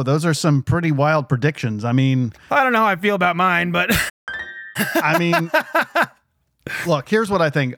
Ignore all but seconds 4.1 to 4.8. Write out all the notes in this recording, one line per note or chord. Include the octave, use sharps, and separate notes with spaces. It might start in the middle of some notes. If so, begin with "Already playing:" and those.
G6
A6
A#6